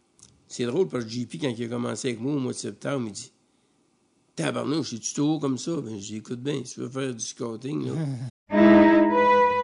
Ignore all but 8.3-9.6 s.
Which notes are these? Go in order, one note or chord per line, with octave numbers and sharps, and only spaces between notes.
G#3 D#4 E4
B4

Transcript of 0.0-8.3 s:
c'est drôle parce que JP, quand il a commencé avec moi au mois de septembre, il dit Tabarnouche, c'est-tu tôt comme ça? Ben, je dis, écoute bien, si tu veux faire du scouting, là,